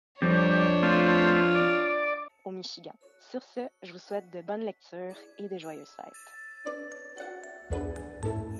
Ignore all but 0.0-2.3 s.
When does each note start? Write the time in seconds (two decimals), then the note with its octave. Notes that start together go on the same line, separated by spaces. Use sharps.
0.22 F2 G3 D4 C#5
0.83 A3 C4 F4
1.55 D5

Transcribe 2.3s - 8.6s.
au Michigan. Sur ce, je vous souhaite de bonnes lectures et de joyeuses fêtes.